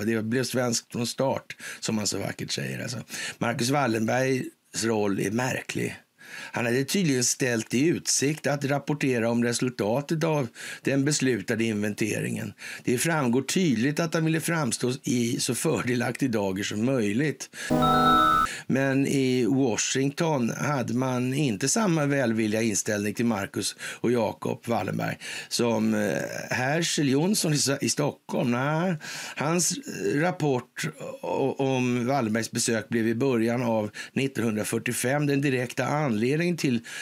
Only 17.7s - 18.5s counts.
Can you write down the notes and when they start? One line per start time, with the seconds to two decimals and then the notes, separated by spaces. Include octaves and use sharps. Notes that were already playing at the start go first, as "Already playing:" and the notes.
Already playing: D#3 G#3 B3
17.82 E6
17.94 F#6
18.06 E6
18.18 D#6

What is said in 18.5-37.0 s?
Men i Washington hade man inte samma välvilliga inställning till Marcus och Jakob Wallenberg som eh, Herschel Jonsson i Stockholm. Nej, hans eh, rapport om Wallenbergs besök blev i början av 1945 den direkta anledningen till